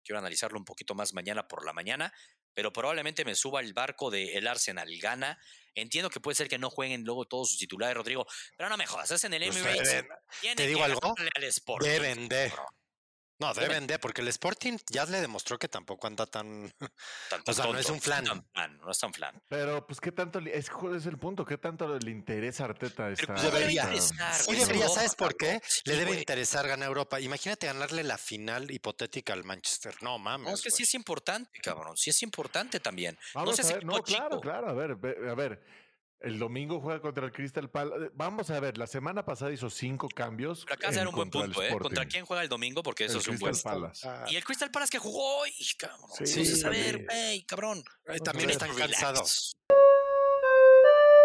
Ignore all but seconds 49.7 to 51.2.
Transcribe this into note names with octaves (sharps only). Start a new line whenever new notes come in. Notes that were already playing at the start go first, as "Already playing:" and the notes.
Already playing: C#5
C5
D5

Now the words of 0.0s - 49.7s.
Quiero analizarlo un poquito más mañana por la mañana, pero probablemente me suba el barco de el Arsenal gana. Entiendo que puede ser que no jueguen luego todos sus titulares, Rodrigo, pero no me jodas, es en el Pues Emirates. deben- tienen ¿te digo que algo? al Sporting, Deben de. No, Deben. de, porque el Sporting ya le demostró que tampoco anda tan. Tan- O sea, no es un flan. tan flan, no es tan flan. Pero, pues, ¿qué tanto? le- Es, es el punto. ¿Qué tanto le interesa a Arteta esta? pues, ¿cómo le va a esta- interesar, Sí debería, Europa, ¿sabes por qué? Sí, Le debe interesar ganar Europa. Imagínate ganarle la final hipotética al Manchester. No mames. No, es que sí es importante, cabrón. Sí es importante también. Vamos no sé a si ver, no, claro, chico. claro. A ver, ve- a ver. El domingo juega contra el Crystal Palace. Vamos a ver, la semana pasada hizo cinco cambios. Pero acá de dar un buen contra el punto, ¿eh? Sporting. ¿Contra quién juega el domingo? Porque eso El es un Crystal buen. Palace. Ah, Y el Crystal Palace que jugó hoy, cabrón. Sí, Entonces, a ver, sí. güey, cabrón. eh, también están cansados.